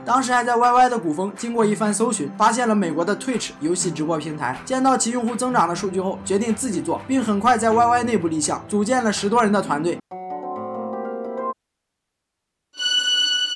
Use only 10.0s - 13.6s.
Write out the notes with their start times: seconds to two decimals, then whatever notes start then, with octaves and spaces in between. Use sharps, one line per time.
10.11 F#3
10.30 D3
10.42 C4
10.56 A2
10.74 A#3
10.93 G4
11.05 F5
11.24 E4
11.37 C5
12.79 F#6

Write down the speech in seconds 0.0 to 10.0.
当时还在 YY 的古风，经过一番搜寻，发现了美国的 Twitch 游戏直播平台。见到其用户增长的数据后，决定自己做，并很快在 YY 内部立项，组建了十多人的团队。